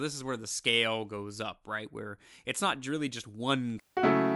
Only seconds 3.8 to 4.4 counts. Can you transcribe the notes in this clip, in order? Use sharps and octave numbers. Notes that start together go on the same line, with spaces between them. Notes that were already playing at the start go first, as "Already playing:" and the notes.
F#4
C#3 F#3 A3 E4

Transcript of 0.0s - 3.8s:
this is where the scale goes up, right? Where it's not really just one